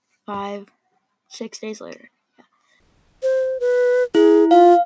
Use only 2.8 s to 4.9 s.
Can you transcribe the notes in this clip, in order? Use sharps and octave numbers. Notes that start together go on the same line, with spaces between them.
C5
B4
E4 G#4
F4 F5